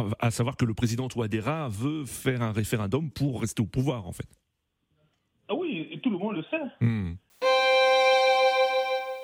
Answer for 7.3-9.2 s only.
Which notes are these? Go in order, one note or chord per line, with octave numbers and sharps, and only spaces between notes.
C5 G5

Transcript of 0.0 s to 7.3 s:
à savoir que le président Touadéra veut faire un référendum pour rester au pouvoir en fait. Ah oui, et tout le monde le sait. Hmm.